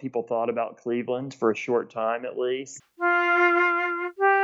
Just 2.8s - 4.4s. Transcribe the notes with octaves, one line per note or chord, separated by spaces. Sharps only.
F4
G4